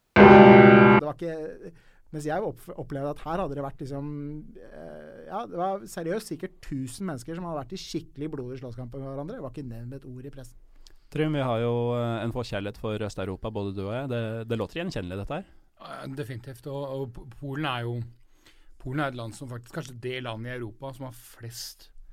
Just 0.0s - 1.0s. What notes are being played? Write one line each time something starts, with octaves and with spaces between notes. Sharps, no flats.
C#2 B2 G3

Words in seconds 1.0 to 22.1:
Det var ikke mens jeg opplevde at her hadde det vært liksom eh, Ja, det var seriøst sikkert 1000 mennesker som hadde vært i skikkelig blodig slåsskamp med hverandre. Det var ikke nevnt et ord i pressen. Trym, vi har jo eh, en forkjærlighet for Øst-Europa, både du og jeg. Det, det låter gjenkjennelig, dette her? Definitivt. Og, og, Polen er jo Polen er et land som faktisk kanskje det landet i Europa som har flest